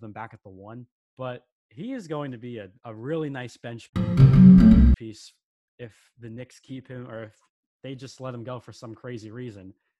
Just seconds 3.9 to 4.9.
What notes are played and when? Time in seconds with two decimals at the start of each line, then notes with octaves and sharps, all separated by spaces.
3.96 F3
4.17 C3 D#3
4.33 F#3 C4
4.58 A3 C#4
4.71 C2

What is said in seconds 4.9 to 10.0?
piece if the Knicks keep him or if they just let him go for some crazy reason.